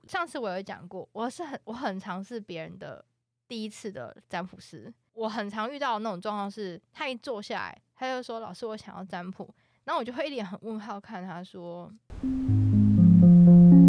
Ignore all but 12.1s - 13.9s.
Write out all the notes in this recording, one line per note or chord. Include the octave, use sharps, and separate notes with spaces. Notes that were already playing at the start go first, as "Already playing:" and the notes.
C4
G#2
G#3
F3
F3
F3
C#4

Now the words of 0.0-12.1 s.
上次我有讲过，我是很我很尝试别人的第一次的占卜师。我很常遇到那种状况是，他一坐下来，他就说：“老师，我想要占卜。”然后我就会一脸很问号看他说